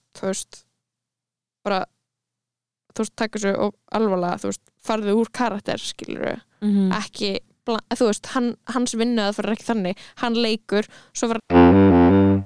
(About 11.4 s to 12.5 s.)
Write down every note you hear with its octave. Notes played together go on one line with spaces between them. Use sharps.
F2
G2
F2
G2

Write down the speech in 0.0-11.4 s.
þú veist bara þú veist, taka þessu alvarlega, þú veist, farðu úr karakter skilur Mhm. ekki bla- þú veist, hann, hans vinnu að fyrir ekki þannig hann leikur, svo var